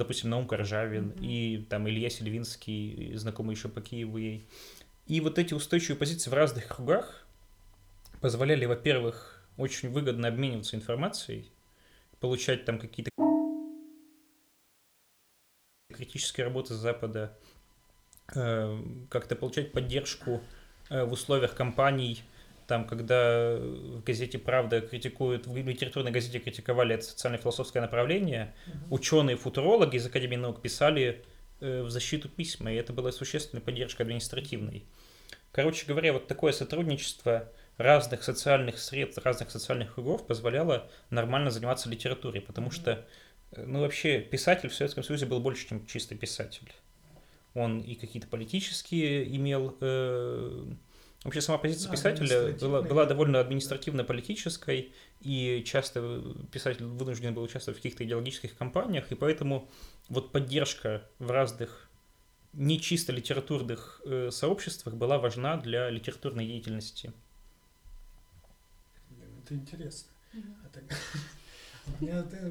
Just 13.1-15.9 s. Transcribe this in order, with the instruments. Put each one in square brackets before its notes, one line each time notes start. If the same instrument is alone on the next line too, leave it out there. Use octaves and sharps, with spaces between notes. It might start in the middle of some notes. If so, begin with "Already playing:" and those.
[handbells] C#4 D#4 D#5 E5 A5 A#5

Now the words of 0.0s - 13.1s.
допустим, Наум Коржавин mm-hmm. и там Илья Сильвинский, знакомый еще по Киеву ей. И вот эти устойчивые позиции в разных кругах позволяли, во-первых, очень выгодно обмениваться информацией, получать там какие-то